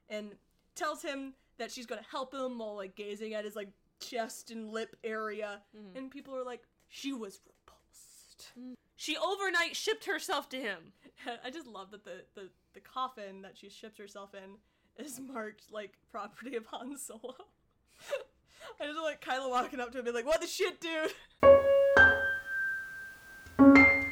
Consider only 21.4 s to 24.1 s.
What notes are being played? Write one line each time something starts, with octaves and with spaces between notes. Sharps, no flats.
C#5
G6
C#4
C7